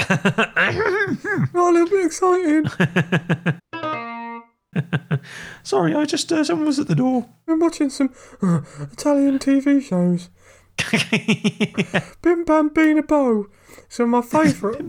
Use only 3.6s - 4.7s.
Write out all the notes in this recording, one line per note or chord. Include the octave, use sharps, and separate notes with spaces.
E4
D#4
A#3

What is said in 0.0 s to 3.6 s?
Got a little bit excited.